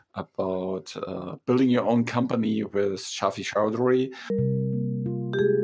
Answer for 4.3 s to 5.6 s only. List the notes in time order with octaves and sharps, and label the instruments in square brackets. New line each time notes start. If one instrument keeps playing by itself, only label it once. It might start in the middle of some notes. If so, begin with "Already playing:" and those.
Already playing: [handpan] G3 [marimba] A#4
[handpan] C3
A#3
F4
[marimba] G4
[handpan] G#3 [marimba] G#4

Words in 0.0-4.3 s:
about uh, building your own company with Shafi Chowdhury.